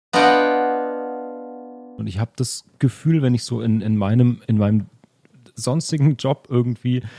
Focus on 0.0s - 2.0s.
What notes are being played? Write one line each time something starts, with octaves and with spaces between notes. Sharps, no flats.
B3 D4 F4 D#5 F#5 G5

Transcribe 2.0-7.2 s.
Und ich habe das Gefühl, wenn ich so in, in meinem, in meinem sonstigen Job irgendwie